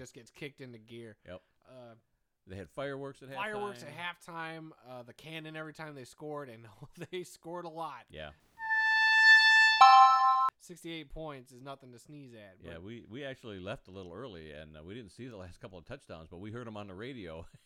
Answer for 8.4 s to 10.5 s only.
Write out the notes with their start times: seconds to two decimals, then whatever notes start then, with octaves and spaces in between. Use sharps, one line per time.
8.60 A5
9.81 G5 C6 E6